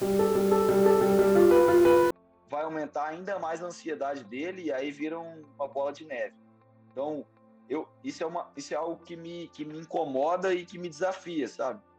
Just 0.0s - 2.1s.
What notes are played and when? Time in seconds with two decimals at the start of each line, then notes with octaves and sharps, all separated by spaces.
0.01 G3
0.19 A4
0.35 G3
0.51 A4
0.69 G3
0.86 A4
1.01 G3
1.19 G3
1.35 F4
1.51 B4
1.68 F4
1.85 B4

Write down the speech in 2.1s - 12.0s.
vai aumentar ainda mais a ansiedade dele e aí vira uma bola de neve. Então, eu, isso, é uma, isso é algo que me, que me incomoda e que me desafia, sabe?